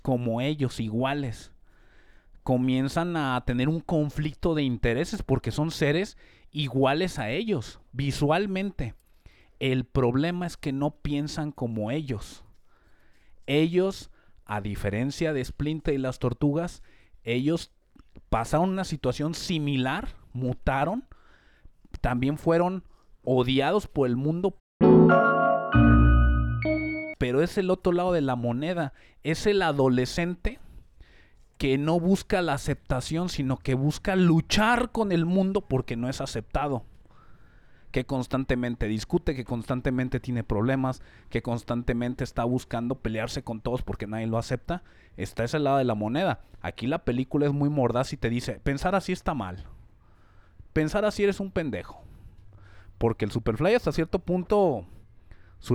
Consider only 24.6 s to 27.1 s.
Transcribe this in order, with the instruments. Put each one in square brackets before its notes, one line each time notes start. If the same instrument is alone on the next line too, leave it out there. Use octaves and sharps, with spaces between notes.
[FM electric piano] E3 A3 B3 C#4 F#4 A4
C#5 E5 F5 F6
B1 A#2 D4 D#6 F#6
D#4 C#7